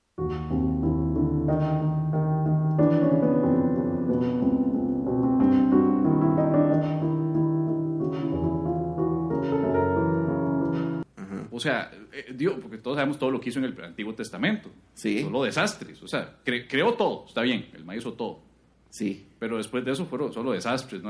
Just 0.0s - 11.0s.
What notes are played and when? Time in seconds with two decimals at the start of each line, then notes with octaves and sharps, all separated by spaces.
0.18 D#2 F#4
0.50 D#2 C4
0.83 D#2 E4
1.16 D3 E4
1.48 D#3 D#4
1.81 D#3
2.13 D#3
2.46 D#3
2.78 E3 D4
3.01 C#4
3.11 C#3
3.22 B3
3.43 F2 C4
3.77 F2
4.09 B2 B3
4.41 C#2 C4
4.74 C#2 C4
5.06 B2 C4
5.23 C4
5.39 G2 C4
5.72 G2 F#4
6.04 D#3 E4
6.21 E4
6.37 D#3 D#4
6.54 D4
6.70 D#3 D#4
7.02 D#3 E4
7.35 D#3 E4
7.67 D#3 E4
8.00 C#3 F#4
8.22 E4
8.32 E2
8.44 E4
8.65 E3 F4
8.98 E3 F#4
9.30 C#3 A#4
9.52 A4
9.63 F#2
9.74 A#4
9.96 E3
10.28 C#3
10.60 E3